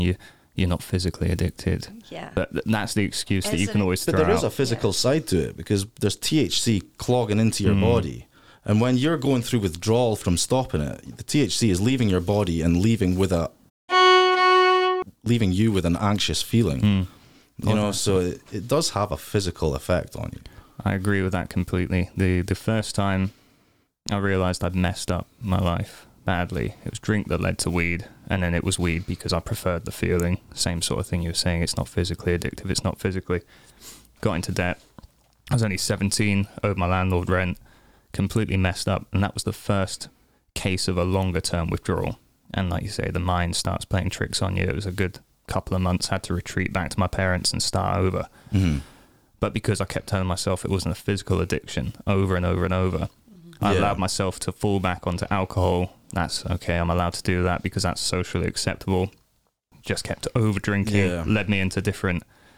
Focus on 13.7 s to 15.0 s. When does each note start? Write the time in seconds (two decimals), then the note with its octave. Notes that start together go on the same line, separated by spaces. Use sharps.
13.91 F#4
14.36 F#4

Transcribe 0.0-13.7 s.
You you're not physically addicted, yeah. but th- that's the excuse that you can an- always But throw there is out. a physical side to it because there's THC clogging into your Mm. body. And when you're going through withdrawal from stopping it, the THC is leaving your body and leaving with a